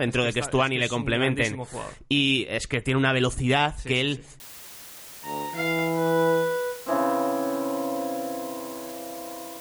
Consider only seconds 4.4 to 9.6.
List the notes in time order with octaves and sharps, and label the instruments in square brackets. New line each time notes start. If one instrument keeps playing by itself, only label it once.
[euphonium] D2 [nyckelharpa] A#5
[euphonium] E3 [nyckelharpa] F5
[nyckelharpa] B4
[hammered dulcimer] C#3 E3 C4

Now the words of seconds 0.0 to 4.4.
dentro Es de que está- Stuani es que le complementen. Y es que tiene una velocidad Sí, que él sí.